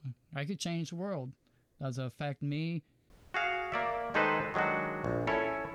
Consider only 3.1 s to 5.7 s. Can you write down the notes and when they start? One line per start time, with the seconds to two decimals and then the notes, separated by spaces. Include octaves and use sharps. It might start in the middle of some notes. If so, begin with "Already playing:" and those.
3.34 F#4 G#4 F5
3.72 A#3 D5 E5
4.14 D#3 G#3 D#4 A4 B4 C5
4.54 D#3 F#3 G#3 D4 F#4
5.04 A#1
5.27 C#4 E4 A4 C#5